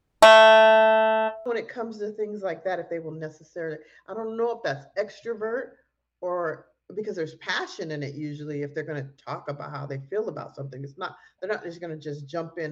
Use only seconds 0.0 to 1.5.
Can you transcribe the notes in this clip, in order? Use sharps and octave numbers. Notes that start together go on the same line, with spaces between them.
A3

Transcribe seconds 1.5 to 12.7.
when it comes to things like that if they will necessarily. I don't know if that's extrovert or because there's passion in it usually if they're going to talk about how they feel about something. It's not they're not just going to just jump in